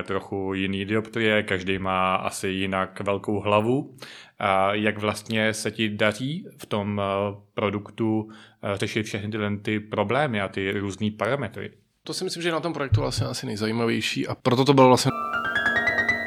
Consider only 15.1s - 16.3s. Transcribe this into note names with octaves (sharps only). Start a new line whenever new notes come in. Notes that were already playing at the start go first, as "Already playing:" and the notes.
Already playing: D6 E6
F6
G6
G#6
G#6
A#6
B6
A#6
B6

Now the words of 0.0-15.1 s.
trochu jiný dioptrie, každý má asi jinak velkou hlavu. A jak vlastně se ti daří v tom eh, produktu eh, řešit všechny tyhle ty problémy a ty různé parametry? To si myslím, že je na tom projektu vlastně asi nejzajímavější a proto to bylo vlastně